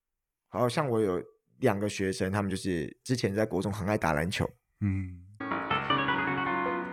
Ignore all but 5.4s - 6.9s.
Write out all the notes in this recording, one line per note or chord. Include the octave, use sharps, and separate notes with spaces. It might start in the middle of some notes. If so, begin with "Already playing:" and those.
Already playing: A2 C#4
A1
C#2 A4
C#3 D5
C#5
F#3 B4
G#4
C#3 F#4
F#4
F#3 F4
B3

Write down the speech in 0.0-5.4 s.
好像我有两个学生，他们就是之前在国中很爱打篮球，嗯